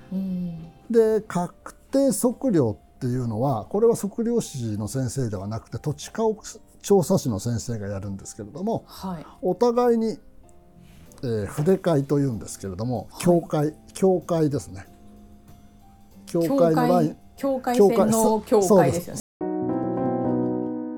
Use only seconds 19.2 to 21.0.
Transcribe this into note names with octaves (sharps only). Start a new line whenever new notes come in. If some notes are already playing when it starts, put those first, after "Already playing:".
F#3 D#4 F#4
B2
C4 E4
F#3
C4 E4
B2
F#3 B3 D#4